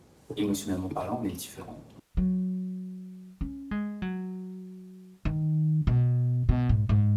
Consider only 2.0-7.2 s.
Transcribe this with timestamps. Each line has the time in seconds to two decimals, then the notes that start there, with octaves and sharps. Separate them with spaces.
2.17 F#3
3.41 C#4
3.71 G#3
4.02 F#3
5.25 D#3
5.87 B2
6.49 B2
6.69 G#2
6.89 G#2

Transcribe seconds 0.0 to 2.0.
émotionnellement parlant, on est différent, on